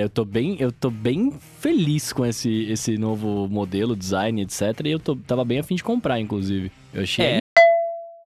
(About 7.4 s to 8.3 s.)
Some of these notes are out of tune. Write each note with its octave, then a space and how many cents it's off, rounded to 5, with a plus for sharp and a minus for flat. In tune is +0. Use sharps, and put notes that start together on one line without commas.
E5 +40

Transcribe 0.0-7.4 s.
Eu tô bem, eu tô bem feliz com esse, esse novo modelo, design, etc. E eu tô, tava bem afim de comprar, inclusive. Eu achei É.